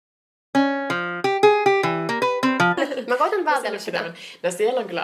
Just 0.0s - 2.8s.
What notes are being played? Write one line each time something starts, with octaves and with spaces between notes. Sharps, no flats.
C#4
F3
G4
G#4
G4
E3
A#3
B4
C4
F3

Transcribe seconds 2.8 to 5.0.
mä koitan vältellä sitä. No siellä on kyllä